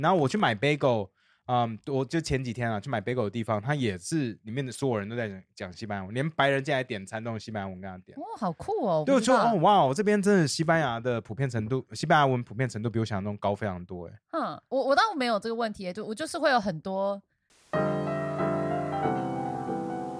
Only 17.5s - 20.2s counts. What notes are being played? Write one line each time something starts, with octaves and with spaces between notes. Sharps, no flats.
F2 D3 G3 D#5
E5
F2 D3 G3 E5
F5
G5
C3 E3 G3 B3 F#5
G5
F#5
G5
C3 E3 G3 B3 G5
F#5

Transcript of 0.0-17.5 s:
然后我去买 bagel，嗯，我就前几天啊去买 bagel 的地方，它也是里面的所有人都在讲讲西班牙文，连白人进来点餐都用西班牙文跟他点。哦，好酷哦！对，我说哦，哇，我这边真的西班牙的普遍程度，西班牙文普遍程度比我想象中高非常多哎。哼，我我倒没有这个问题，就我就是会有很多